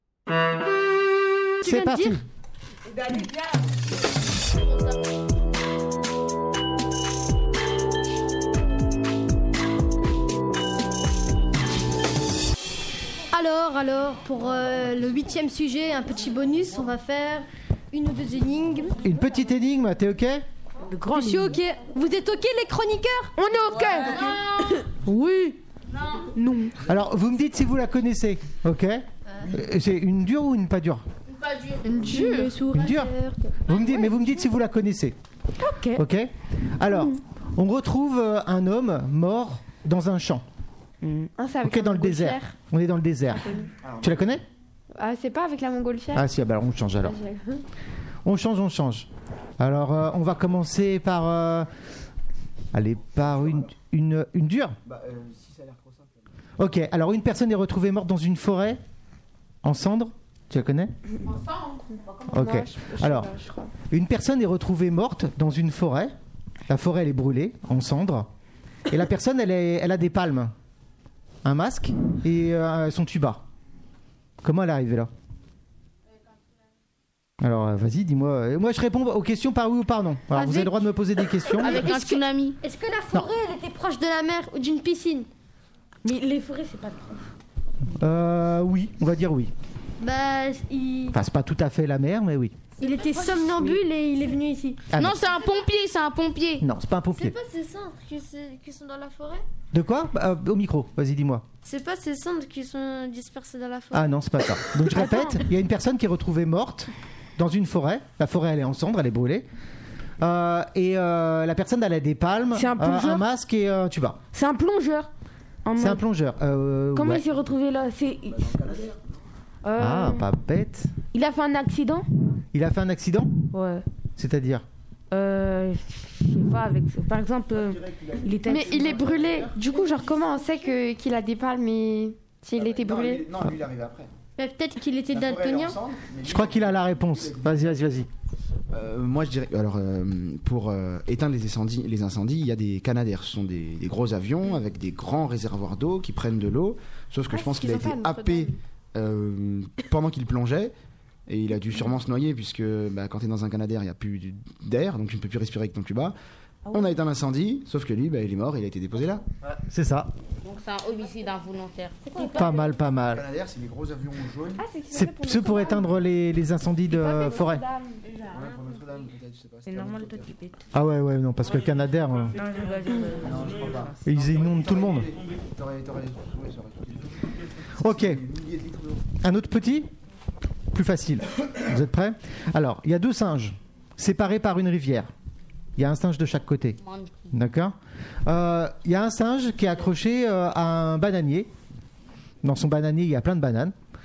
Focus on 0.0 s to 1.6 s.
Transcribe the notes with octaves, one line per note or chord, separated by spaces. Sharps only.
E3
G4